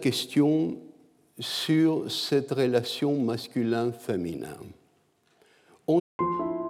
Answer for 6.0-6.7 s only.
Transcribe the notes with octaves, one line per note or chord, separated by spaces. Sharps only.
F3 C6
E4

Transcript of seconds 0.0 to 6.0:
question sur cette relation masculin-féminin. On